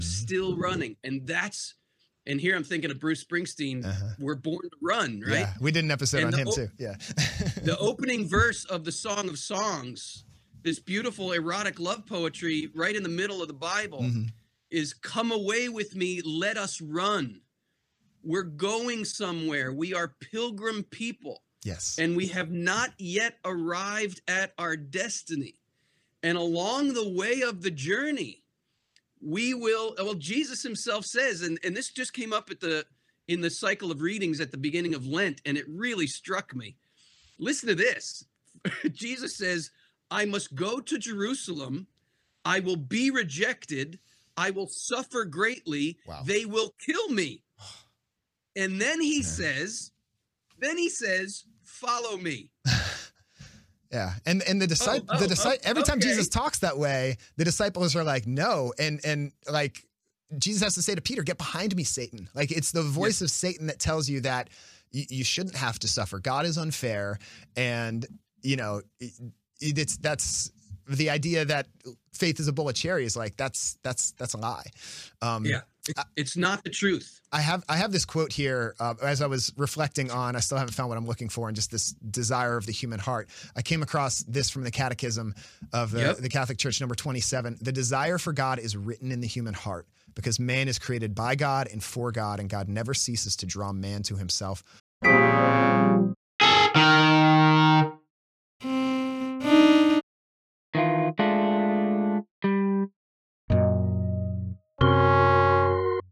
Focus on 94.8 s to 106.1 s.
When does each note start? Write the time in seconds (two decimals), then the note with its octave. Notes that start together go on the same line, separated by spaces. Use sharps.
95.04 A#2 C#3 F3 G3 C4 D#6 B6 D7
96.41 G#4 A4
96.76 D#3
98.64 C4
99.43 D4 D#4
100.75 D#3 E3 F4
101.19 G#3 A3 D4 F4
102.44 G3
103.50 F#2 A#2 D#5
104.81 F#2 C3 C#4 F#4 A#4 C6